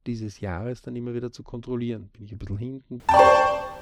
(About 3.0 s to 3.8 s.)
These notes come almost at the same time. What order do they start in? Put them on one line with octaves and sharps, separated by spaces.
A5 G5 D5 C#6 C5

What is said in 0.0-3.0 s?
dieses Jahres dann immer wieder zu kontrollieren. Bin ich ein bisschen hinten,